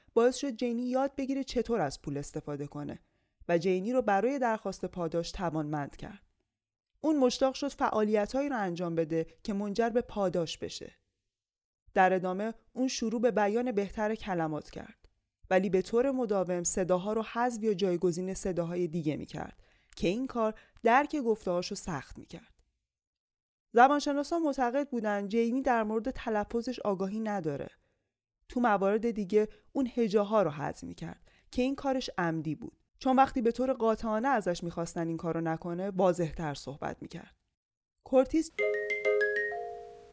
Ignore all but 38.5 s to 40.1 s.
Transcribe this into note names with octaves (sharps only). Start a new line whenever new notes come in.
G#4 C5 D#5 C7
A#6
C7
G#4 C5 D#5 C7
G#6
A#6
A#4 F5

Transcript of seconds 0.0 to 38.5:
باعث شد جینی یاد بگیره چطور از پول استفاده کنه و جینی رو برای درخواست پاداش توانمند کرد. اون مشتاق شد فعالیتهایی رو انجام بده که منجر به پاداش بشه. در ادامه اون شروع به بیان بهتر کلمات کرد ولی به طور مداوم صداها رو حذف یا جایگزین صداهای دیگه می‌کرد که این کار درک گفتههاش رو سخت می‌کرد. زبانشناسان معتقد بودن جیمی در مورد تلفظش آگاهی نداره. تو موارد دیگه اون هجاها رو حذف می‌کرد که این کارش عمدی بود. چون وقتی به طور قاطعانه ازش می‌خواستن این کارو نکنه واضحتر صحبت می‌کرد. کورتیس